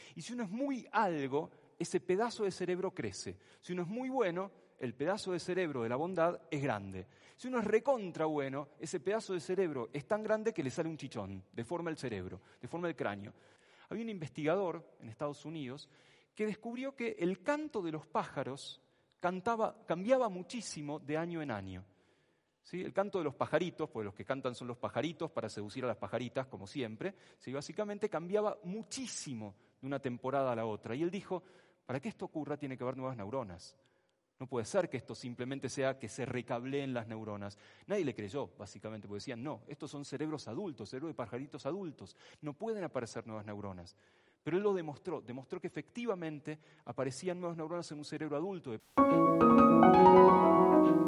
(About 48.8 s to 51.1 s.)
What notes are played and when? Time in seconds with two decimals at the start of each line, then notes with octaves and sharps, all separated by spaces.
48.98 C#4 C#6
49.11 E3
49.26 E3
49.41 A#3 D#6
49.50 C#6
49.56 C#4 D#6
49.70 E3
49.83 F#3 F#5
49.94 G#5
49.99 F#3
50.06 A#5
50.13 F#3 B5
50.28 F#3 C#6
50.43 E4
50.57 F#3
50.72 D#4
50.86 E3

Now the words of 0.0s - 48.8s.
Y si uno es muy algo, ese pedazo de cerebro crece. Si uno es muy bueno, el pedazo de cerebro de la bondad es grande. Si uno es recontra bueno, ese pedazo de cerebro es tan grande que le sale un chichón, deforma el cerebro, deforma el cráneo. Había un investigador en Estados Unidos que descubrió que el canto de los pájaros cantaba, cambiaba muchísimo de año en año. ¿Sí? El canto de los pajaritos, pues los que cantan son los pajaritos para seducir a las pajaritas, como siempre, ¿sí? básicamente cambiaba muchísimo de una temporada a la otra. Y él dijo, para que esto ocurra tiene que haber nuevas neuronas. No puede ser que esto simplemente sea que se recableen las neuronas. Nadie le creyó, básicamente, porque decían, no, estos son cerebros adultos, cerebros de pajaritos adultos. No pueden aparecer nuevas neuronas. Pero él lo demostró, demostró que efectivamente aparecían nuevas neuronas en un cerebro adulto de